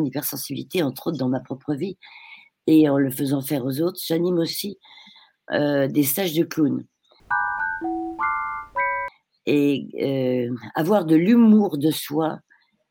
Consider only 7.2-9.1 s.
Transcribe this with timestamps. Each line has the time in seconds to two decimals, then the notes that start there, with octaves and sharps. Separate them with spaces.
7.30 G#5 A#5 B5 D6 F#6 G6
7.59 A5 F#6 G6
7.81 E4 F#5
8.19 A5 C6 D6 F6 F#6 C7
8.75 C#5 B5 G6 B6 C#7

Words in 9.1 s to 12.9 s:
Et euh, avoir de l'humour de soi,